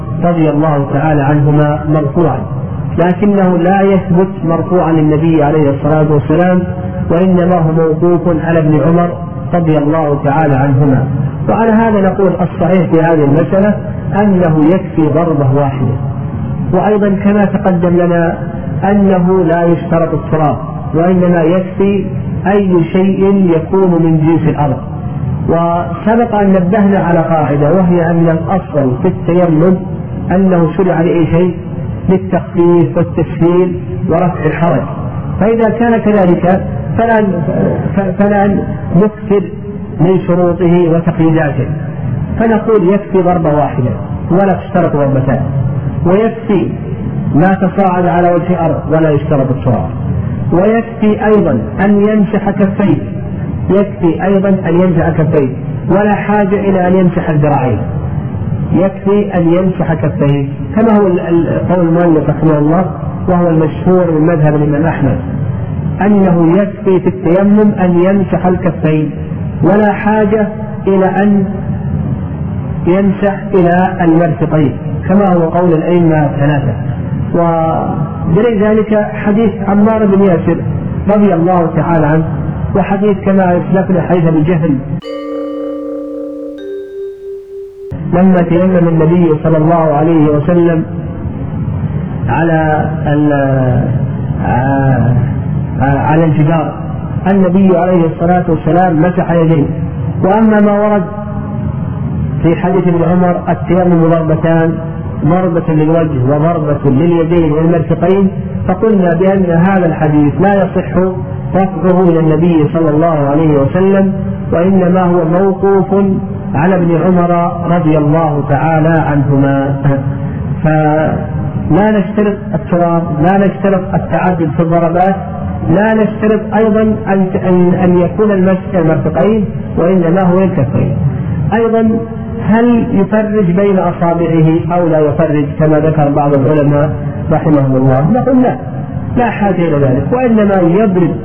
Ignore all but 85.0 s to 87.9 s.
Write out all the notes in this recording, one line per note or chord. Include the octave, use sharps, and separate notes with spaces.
D4 A#4 C5 C#5
G4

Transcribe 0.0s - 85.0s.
رضي الله تعالى عنهما مرفوعا. لكنه لا يثبت مرفوعا للنبي عليه الصلاة والسلام وإنما هو موقوف على ابن عمر رضي الله تعالى عنهما. وعلى هذا نقول الصحيح في هذه المسألة أنه يكفي ضربة واحدة. وأيضا كما تقدم لنا أنه لا يشترط التراب وإنما يكفي أي شيء يكون من جنس الأرض. وسبق أن نبهنا على قاعدة وهي أن الأصل في التيمم أنه شرع لأي شيء للتخفيف والتسهيل ورفع الحرج. فإذا كان كذلك فلا فلا نكثر من شروطه وتقييداته. فنقول يكفي ضربة واحدة ولا تشترط ضربتان. ويكفي ما تصاعد على وجه الأرض ولا يشترط التراب. ويكفي أيضا أن يمسح كفيه. يكفي أيضا أن يمسح كفيه. ولا حاجة إلى أن يمسح الذراعين. يكفي أن يمسح كفيه. كما هو قول المؤلف رحمه الله وهو المشهور من مذهب الإمام أحمد أنه يكفي في التيمم أن يمسح الكفين. ولا حاجة إلى أن يمسح إلى المرفقين كما هو قول الأئمة الثلاثة. ودليل ذلك حديث عمار بن ياسر رضي الله تعالى عنه وحديث كما اسلفنا حديث أبي جهل